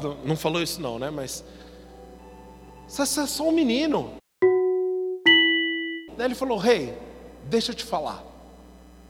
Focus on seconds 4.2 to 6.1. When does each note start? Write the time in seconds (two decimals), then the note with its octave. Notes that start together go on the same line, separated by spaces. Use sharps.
4.42 F#4
5.26 E4 B6 F#7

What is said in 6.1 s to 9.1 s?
Daí ele falou: Rei, deixa eu te falar.